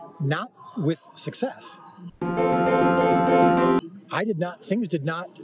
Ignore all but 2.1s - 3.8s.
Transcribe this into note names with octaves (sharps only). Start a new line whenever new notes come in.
F3
C4 F4 A4
F3
C4 F4 A4
F3
C4 F4 A4
F3
C4 F4 A4
F3
C4 G4 C5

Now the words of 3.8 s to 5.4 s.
I did not; things did not